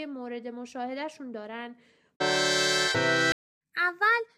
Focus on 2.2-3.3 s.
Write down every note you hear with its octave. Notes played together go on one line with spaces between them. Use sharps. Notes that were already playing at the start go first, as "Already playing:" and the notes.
Already playing: D3 F#3 D4 A4 C5 E5 G5
C3 E3 F#4 B4 E5 G5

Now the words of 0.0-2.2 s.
مورد مشاهدهشون دارن